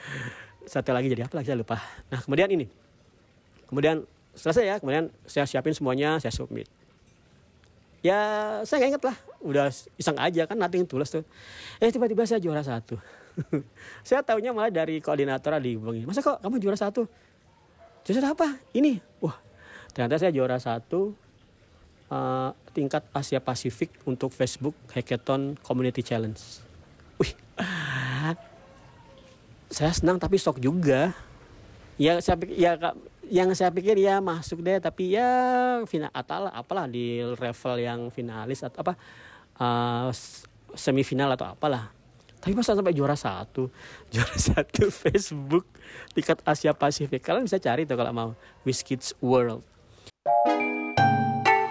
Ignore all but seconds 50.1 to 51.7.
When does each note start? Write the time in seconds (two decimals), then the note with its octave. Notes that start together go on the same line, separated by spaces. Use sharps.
50.26 D5 F5 G#5
50.45 B3 D#4 G#4
50.60 D7
50.97 A2 C#3 A#3 G5
51.45 G4 A4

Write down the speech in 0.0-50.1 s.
satu lagi jadi apa lagi? Saya lupa. Nah kemudian ini. Kemudian selesai ya kemudian saya siapin semuanya saya submit. Ya saya nggak inget lah. Udah iseng aja kan nanti tulis tuh. Eh tiba-tiba saya juara satu. Saya tahunya malah dari koordinator di begini masa kok kamu juara satu? Juara apa? Ini. Wah ternyata saya juara satu uh, tingkat Asia Pasifik untuk Facebook Hackathon Community Challenge. Wih saya senang tapi shock juga. Ya saya pikir ya yang saya pikir ya masuk deh tapi ya final atau apalah di level yang finalis atau apa uh, semifinal atau apalah. Tapi masa sampai juara satu juara satu Facebook tingkat Asia Pasifik. Kalian bisa cari tuh kalau mau Kids World